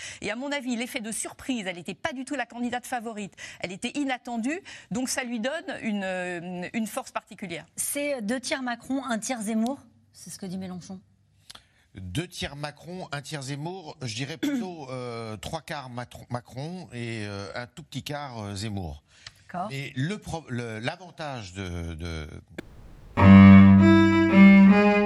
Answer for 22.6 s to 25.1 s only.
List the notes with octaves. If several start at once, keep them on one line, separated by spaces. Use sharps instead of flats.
G2
E4
G3
G#3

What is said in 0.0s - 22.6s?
Et à mon avis, l'effet de surprise, elle n'était pas du tout la candidate favorite. Elle était inattendue, donc ça lui donne une, une force particulière. C'est deux tiers Macron, un tiers Zemmour, c'est ce que dit Mélenchon deux tiers Macron, un tiers Zemmour, je dirais plutôt euh, trois quarts Macron et euh, un tout petit quart euh, Zemmour. Mais l'avantage de, de